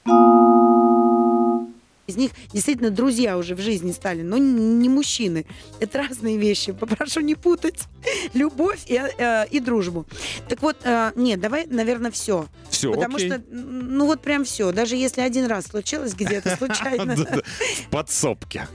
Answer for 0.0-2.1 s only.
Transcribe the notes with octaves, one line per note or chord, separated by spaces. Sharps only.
A#3 B3 F4 F5 G#5 D#6